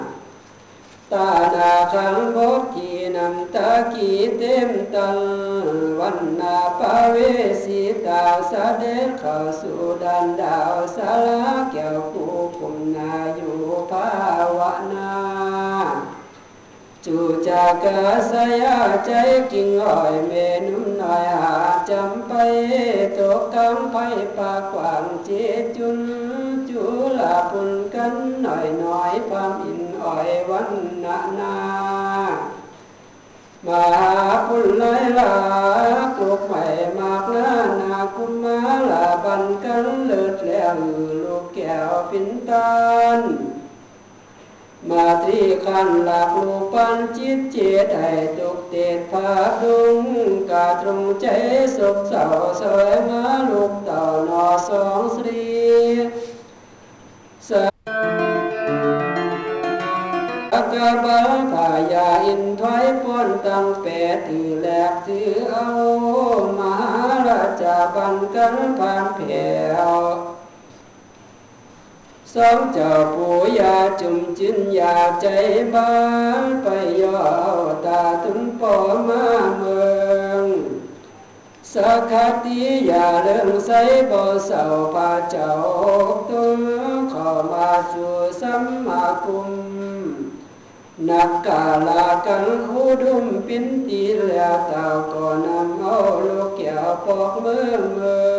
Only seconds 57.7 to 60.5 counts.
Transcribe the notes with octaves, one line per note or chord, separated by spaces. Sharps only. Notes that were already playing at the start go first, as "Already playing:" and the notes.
A3
F3
F4
F4
A3
D3
D3
F3
F4
A4
F#3
F4
F#3
F#3
F4
B3